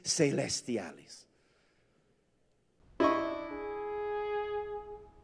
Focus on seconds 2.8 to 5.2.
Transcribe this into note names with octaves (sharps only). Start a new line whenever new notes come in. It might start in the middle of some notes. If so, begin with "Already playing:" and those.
D4 E4 D#5 C#6
G#4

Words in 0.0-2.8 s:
celestiales.